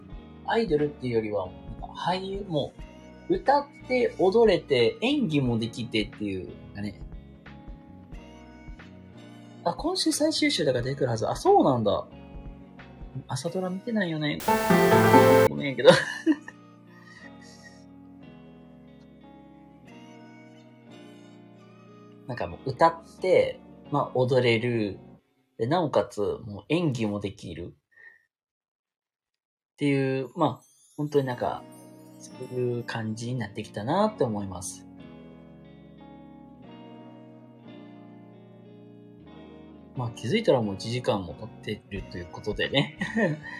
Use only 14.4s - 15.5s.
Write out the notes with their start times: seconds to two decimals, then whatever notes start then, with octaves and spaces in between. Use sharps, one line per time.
14.48 A3 A4
14.70 F3 G4
14.91 A2 A4
15.04 G4
15.13 C4 A4
15.29 A4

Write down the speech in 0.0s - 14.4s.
アイドルっていうよりは、俳優、もう、歌って踊れて演技もできてっていうね。あ、今週最終週だから出てくるはず。あ、そうなんだ。朝ドラ見てないよね。